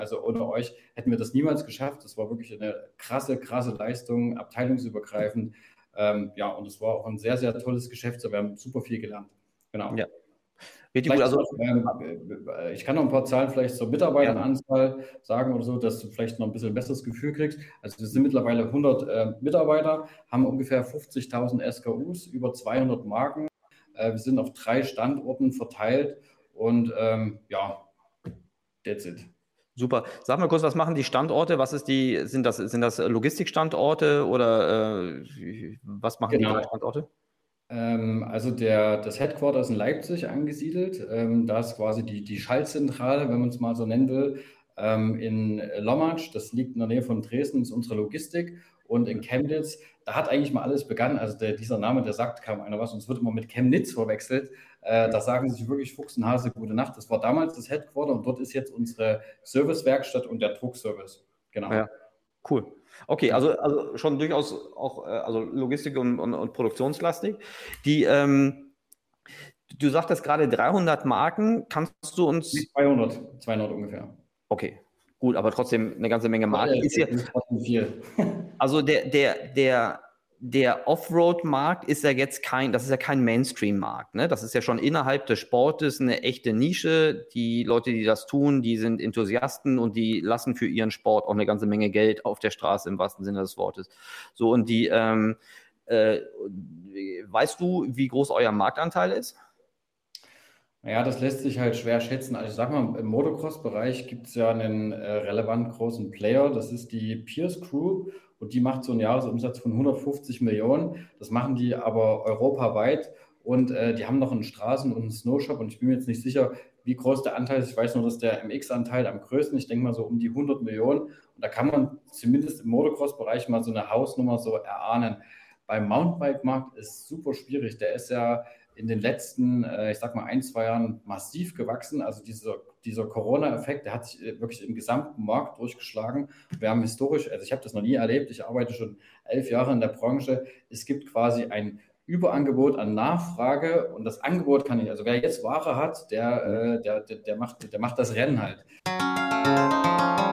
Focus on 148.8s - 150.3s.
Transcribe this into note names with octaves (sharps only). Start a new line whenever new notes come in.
F#3
C#4
F5
A3
C#3
C5
D#4
F3
C#4
G3